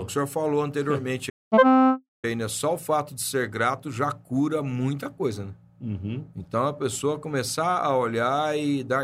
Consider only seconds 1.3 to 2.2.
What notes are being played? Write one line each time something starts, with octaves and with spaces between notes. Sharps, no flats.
A3
C5
C4